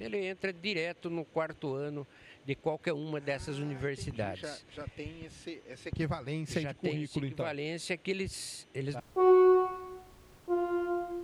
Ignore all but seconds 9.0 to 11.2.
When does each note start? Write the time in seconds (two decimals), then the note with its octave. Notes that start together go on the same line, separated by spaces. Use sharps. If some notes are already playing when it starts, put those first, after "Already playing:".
9.17 F#4
10.49 F4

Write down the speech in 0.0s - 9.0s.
Ele entra direto no quarto ano de qualquer uma dessas ah, universidades. Já, já, tem esse, essa equivalência já de currículo, tem essa então. equivalência então. que eles, eles tá.